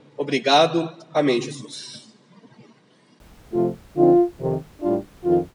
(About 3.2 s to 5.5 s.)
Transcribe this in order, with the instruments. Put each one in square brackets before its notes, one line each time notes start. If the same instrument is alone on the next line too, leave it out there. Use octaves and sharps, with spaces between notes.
[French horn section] C3 F3 A3 F4
D3 F3 C4 D#4 F4
F2 C3 D#3
A2 G3 D4 F4
F2 D#3 F4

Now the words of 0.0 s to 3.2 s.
Obrigado. Amém, Jesus.